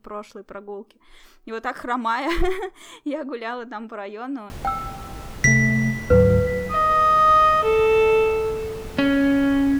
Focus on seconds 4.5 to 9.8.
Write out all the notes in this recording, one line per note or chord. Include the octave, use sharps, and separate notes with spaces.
G5 E6
C3 A3 B6
D2 G#2 F#3 B4
D#5
A4
C#4